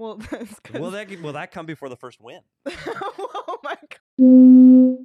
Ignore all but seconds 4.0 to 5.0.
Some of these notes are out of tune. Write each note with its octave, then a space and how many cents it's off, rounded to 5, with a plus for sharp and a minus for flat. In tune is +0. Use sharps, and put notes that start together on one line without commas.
C4 -45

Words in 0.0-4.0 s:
well, that's 'cause- will that will that come before the first win? oh my god!